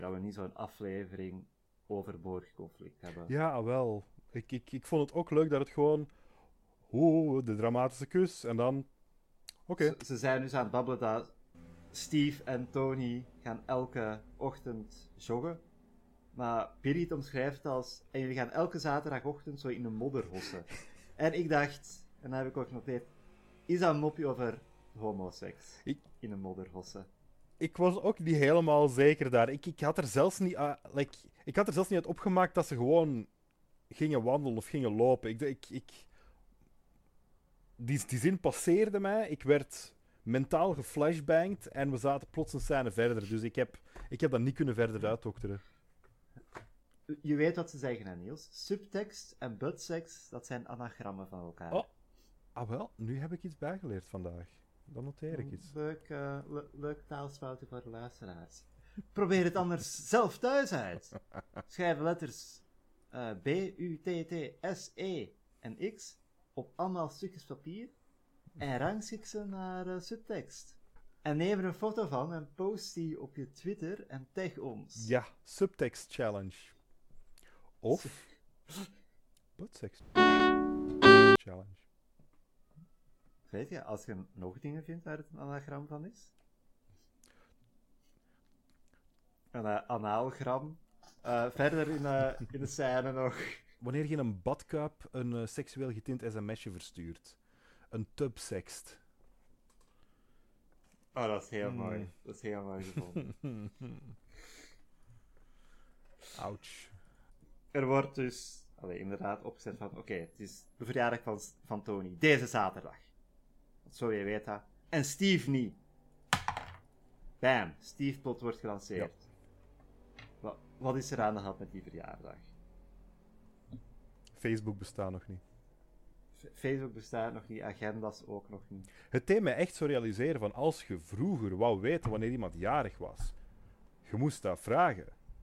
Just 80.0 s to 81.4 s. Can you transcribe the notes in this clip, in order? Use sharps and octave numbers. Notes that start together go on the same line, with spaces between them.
F#3 A3 D4 F#4
A2 F#3 C#4 G4